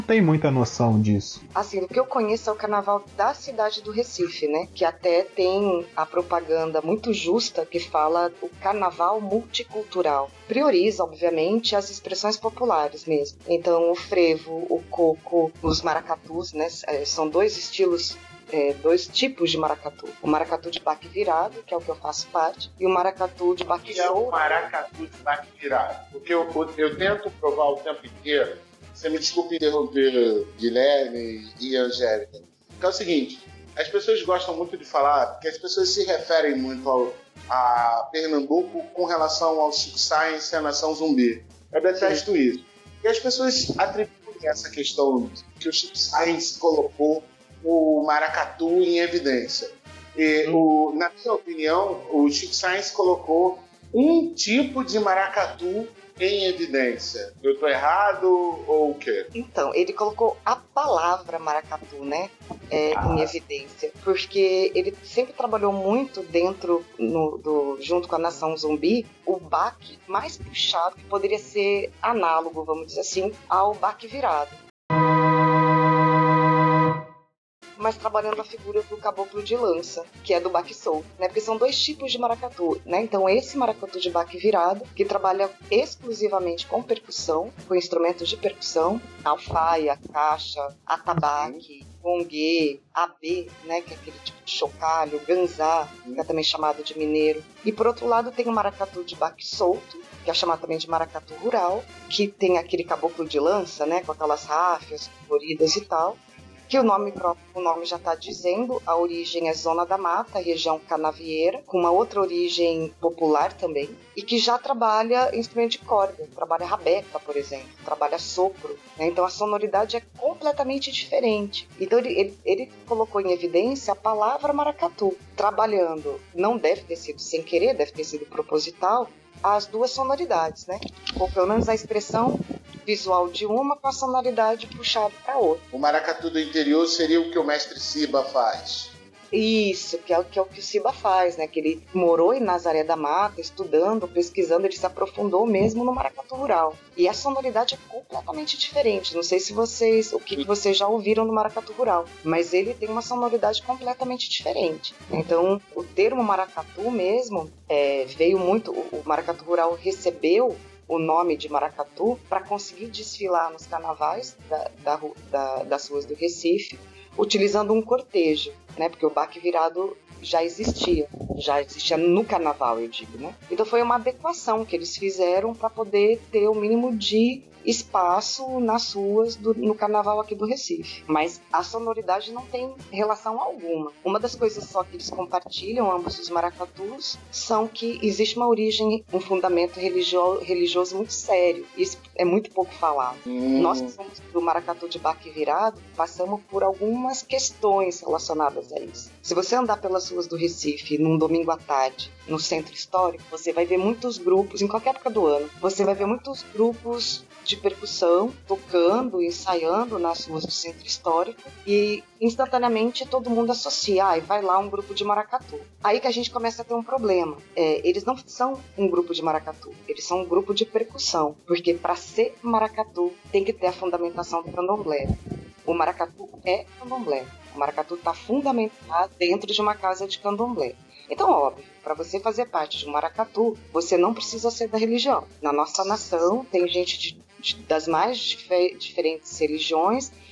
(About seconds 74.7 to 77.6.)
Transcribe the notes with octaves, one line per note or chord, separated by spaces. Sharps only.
D#3 B4